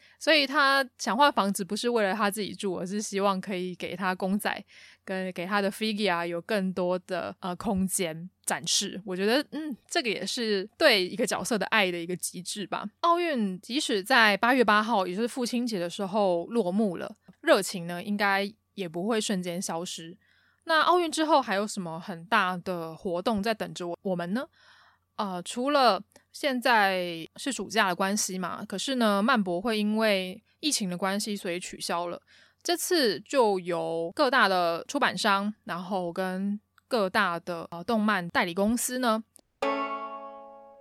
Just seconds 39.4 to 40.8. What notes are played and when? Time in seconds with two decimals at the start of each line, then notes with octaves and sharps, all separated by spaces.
39.62 A3 C#4